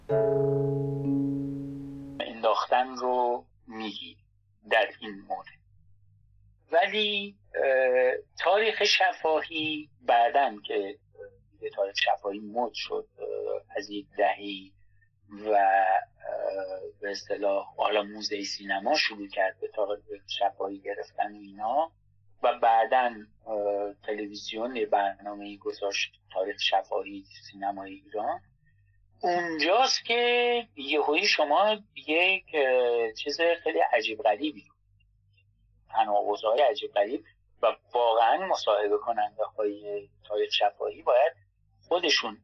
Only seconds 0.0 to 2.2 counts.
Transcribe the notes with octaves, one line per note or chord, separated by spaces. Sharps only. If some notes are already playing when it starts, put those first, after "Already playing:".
C#3 A4 E5
C#4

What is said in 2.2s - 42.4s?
انداختن رو میگی در این مورد. ولی تاریخ شفاهی بعدن که تاریخ شفاهی مد شد از یک دهی و به اصطلاح حالا موزه سینما شروع کرد به تاریخ شفاهی گرفتن اینا و بعدا تلویزیون برنامه گذاشت تاریخ شفاهی سینمای ایران. اونجاست که یهویی شما یک چیز خیلی عجیب غریبی تناقض عجیب غریب و واقعا مصاحبه کننده های تاریخ شفاهی باید خودشون